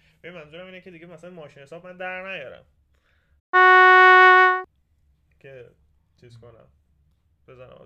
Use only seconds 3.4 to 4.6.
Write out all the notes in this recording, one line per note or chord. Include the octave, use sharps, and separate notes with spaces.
F#4